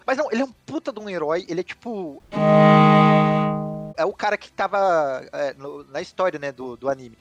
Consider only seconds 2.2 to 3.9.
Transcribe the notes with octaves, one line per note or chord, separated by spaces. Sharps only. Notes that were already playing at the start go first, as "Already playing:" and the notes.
D#3 G#3